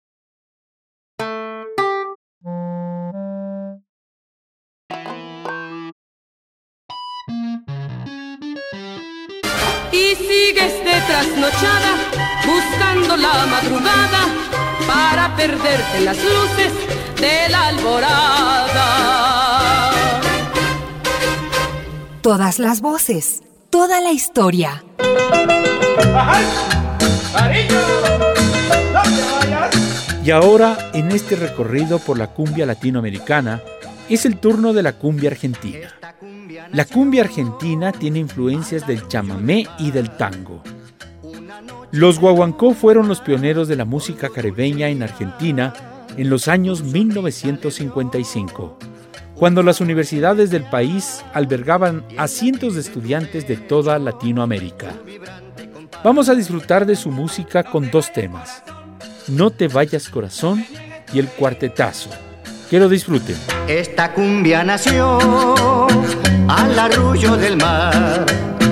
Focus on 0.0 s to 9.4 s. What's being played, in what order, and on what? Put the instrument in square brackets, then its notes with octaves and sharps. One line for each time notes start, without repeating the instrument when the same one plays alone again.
[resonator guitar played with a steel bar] A3
G4
[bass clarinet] F3
G3
[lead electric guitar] E3 [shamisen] E4 F#4
[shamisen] A#3 B3 C5 [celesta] A#4 F#5
[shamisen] B4 A#5 [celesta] C6 C#6 G6
[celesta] E4 D6
[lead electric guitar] B5
A#3
C#3
B1
C#4
D4
C#5
G3
E4
G4